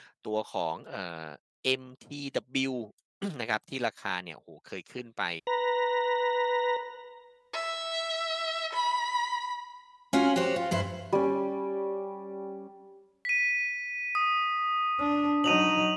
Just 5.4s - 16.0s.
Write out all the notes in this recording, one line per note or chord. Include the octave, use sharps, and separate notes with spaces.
B4 A#5
E5
B5
C#4 F4 F#4 F#5 G#5
F#4 G4 C5 C#5
F4
G2 E4 C5
G3 C#4
B6 D#7
D#6
D4
F#3 D#4 D#7 F7 F#7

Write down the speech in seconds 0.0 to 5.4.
ตัวของเอ่อ MTW นะครับที่ราคาเนี่ยโอ้โหเคยขึ้นไป